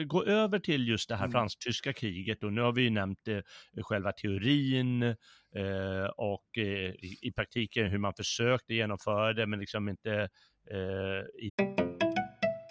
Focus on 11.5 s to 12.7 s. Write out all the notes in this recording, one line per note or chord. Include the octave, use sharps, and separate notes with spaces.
G3
F2
E4
F#5
E5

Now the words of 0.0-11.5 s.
gå över till just det här Mm. fransk-tyska kriget och nu har vi ju nämnt eh, själva teorin eh, och eh, i, i praktiken hur man försökte genomföra det men liksom inte i